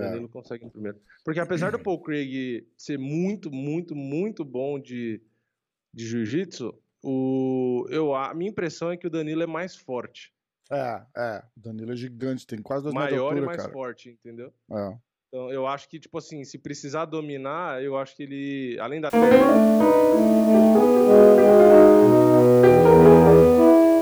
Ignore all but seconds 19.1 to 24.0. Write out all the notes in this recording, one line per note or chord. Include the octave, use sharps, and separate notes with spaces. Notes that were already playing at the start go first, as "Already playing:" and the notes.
A#3
B3
C4
C#4
A3 D4
D#4 B4
A3 E4
A3
G4
B3 G#4
G4
G#3 F#4
F4
G#3 G4
F#4
F4
D#4 F#4
B2
B3
E2 G4
A#4
B3
G#4
B3 D5
E4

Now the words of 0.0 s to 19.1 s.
Danilo consegue no primeiro. Porque apesar do Paul Craig ser muito, muito, muito bom de, de jiu-jitsu, o, eu, a minha impressão é que o Danilo é mais forte. É, é. O Danilo é gigante, tem quase dois metros maior altura, e mais cara. forte, entendeu? É. Então, eu acho que, tipo assim, se precisar dominar, eu acho que ele, além da